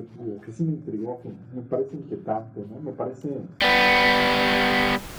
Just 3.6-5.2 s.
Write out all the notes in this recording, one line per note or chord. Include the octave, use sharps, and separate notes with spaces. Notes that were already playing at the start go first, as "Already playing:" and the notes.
G3 B3